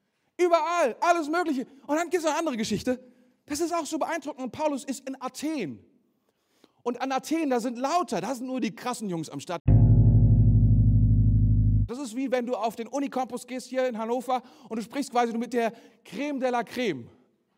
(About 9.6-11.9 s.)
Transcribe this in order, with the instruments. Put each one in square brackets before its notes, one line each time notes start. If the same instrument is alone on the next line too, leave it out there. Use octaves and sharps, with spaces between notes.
[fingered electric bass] G#1 A#2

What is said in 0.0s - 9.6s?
Überall, alles Mögliche. Und dann gibt es eine andere Geschichte. Das ist auch so beeindruckend. Und Paulus ist in Athen. Und an Athen, da sind lauter, da sind nur die krassen Jungs am Start.